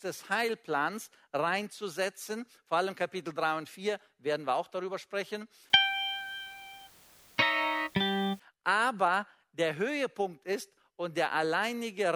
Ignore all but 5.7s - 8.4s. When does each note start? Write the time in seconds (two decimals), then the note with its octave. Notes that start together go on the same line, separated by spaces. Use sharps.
5.74 G5
7.39 D#4 C#5 D#5 E5 A#5
7.96 G3 G4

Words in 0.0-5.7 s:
des Heilplans reinzusetzen. Vor allem Kapitel 3 und 4 werden wir auch darüber sprechen.